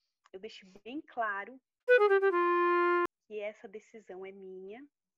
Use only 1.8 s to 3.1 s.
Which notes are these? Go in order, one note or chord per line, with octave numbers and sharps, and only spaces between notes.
B4
G#4
G4
G4
F4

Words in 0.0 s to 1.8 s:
eu deixe bem claro